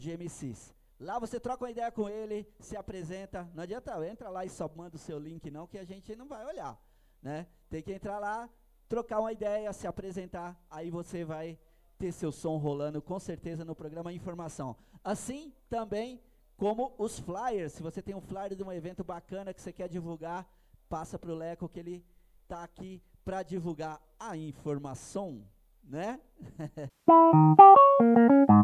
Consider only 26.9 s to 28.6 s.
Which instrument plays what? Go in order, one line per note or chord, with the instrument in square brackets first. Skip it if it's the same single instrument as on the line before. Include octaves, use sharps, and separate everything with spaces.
[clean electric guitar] E4
D#3
G4
C#5
A#3
A#3
C#4
G#2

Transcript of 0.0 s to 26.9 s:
Lá você troca uma ideia com ele, se apresenta. Não adianta, entra lá e só manda o seu link, não, que a gente não vai olhar. Né? Tem que entrar lá, trocar uma ideia, se apresentar, aí você vai ter seu som rolando com certeza no programa Informação. Assim também como os flyers, se você tem um flyer de um evento bacana que você quer divulgar, passa para o Leco que ele está aqui para divulgar a informação, né?